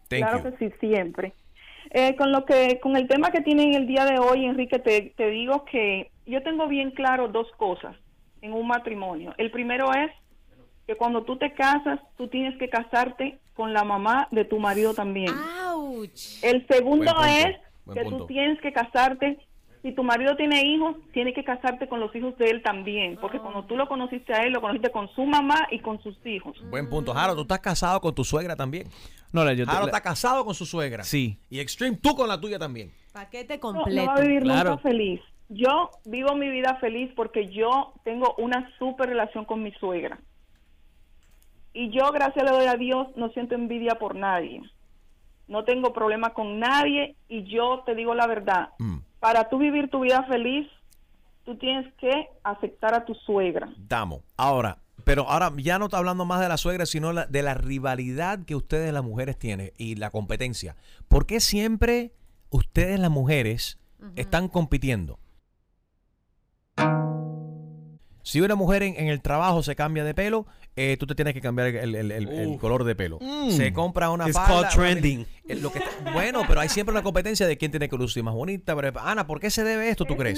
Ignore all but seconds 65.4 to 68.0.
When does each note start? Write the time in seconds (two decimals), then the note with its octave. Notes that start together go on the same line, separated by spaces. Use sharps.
66.78 D#3 A#3 B3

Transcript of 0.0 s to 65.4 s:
Thank claro you. que sí, siempre. Eh, con lo que, con el tema que tienen el día de hoy, Enrique, te, te digo que yo tengo bien claro dos cosas en un matrimonio. El primero es que cuando tú te casas, tú tienes que casarte con la mamá de tu marido también. El segundo es buen que punto. tú tienes que casarte. Si tu marido tiene hijos, tienes que casarte con los hijos de él también, porque cuando tú lo conociste a él, lo conociste con su mamá y con sus hijos. Buen punto. Jaro, tú estás casado con tu suegra también. No, la- yo te- Jaro la- está casado con su suegra. Sí. Y Extreme, tú con la tuya también. Paquete No, completo. no va a vivir nunca feliz. Yo vivo mi vida feliz porque yo tengo una super relación con mi suegra. Y yo, gracias le doy a Dios, no siento envidia por nadie. No tengo problema con nadie y yo te digo la verdad. Para tú vivir tu vida feliz, tú tienes que aceptar a tu suegra. Damos. Ahora, pero ahora ya no está hablando más de la suegra, sino la- de la rivalidad que ustedes las mujeres tienen y la competencia. ¿Por qué siempre ustedes las mujeres están compitiendo?